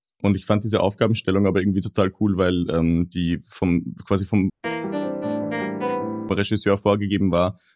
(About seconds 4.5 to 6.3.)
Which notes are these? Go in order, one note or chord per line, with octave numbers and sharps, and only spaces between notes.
E3 A#3
G3
D4
C4
A2 D4
E3
A#3
G3
B3 C4
A2